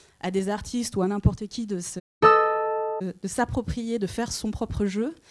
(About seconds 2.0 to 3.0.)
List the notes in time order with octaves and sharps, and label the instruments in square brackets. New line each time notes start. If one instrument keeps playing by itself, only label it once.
[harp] A4 D#5 E6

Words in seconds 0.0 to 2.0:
à des artistes ou à n'importe qui de